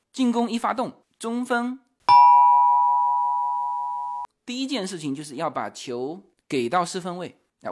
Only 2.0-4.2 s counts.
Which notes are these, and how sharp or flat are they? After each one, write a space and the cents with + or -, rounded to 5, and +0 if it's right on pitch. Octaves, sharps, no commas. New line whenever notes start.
G#5 +0 B5 -25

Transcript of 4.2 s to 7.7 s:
第一件事情就是要把球给到四分卫啊。